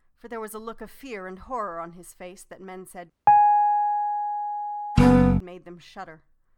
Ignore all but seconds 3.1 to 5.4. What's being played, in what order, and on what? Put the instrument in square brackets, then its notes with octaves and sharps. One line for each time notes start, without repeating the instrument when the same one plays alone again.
[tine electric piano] G#5
[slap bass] F#1 [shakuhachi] B3